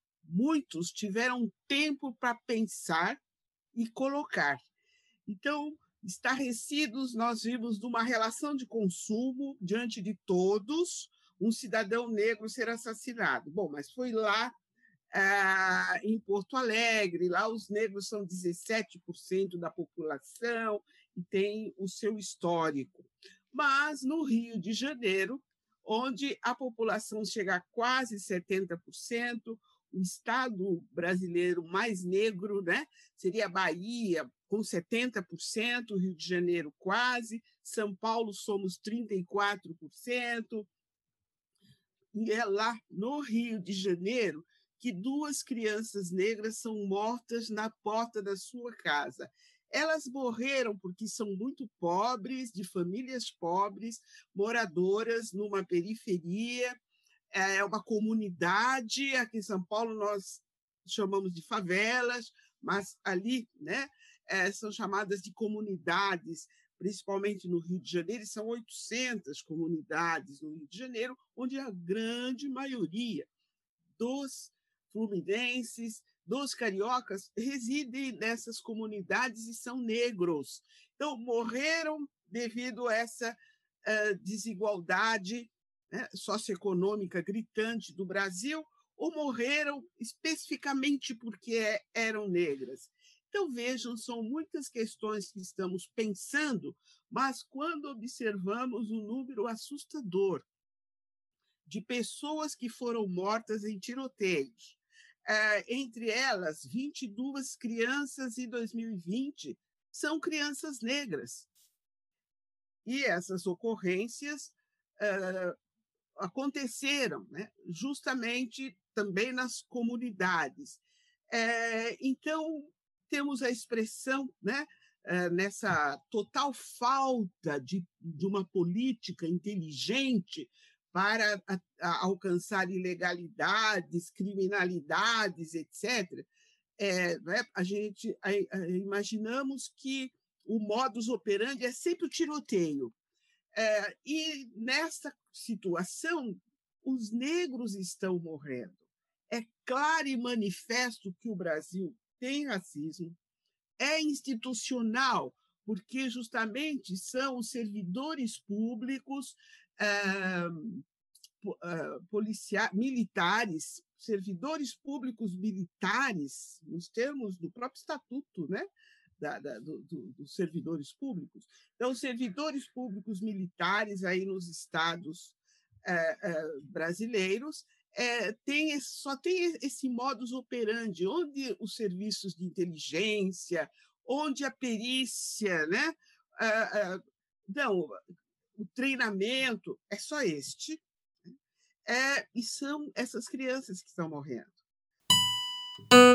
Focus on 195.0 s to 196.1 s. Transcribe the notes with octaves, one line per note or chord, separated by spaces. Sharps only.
B5
B3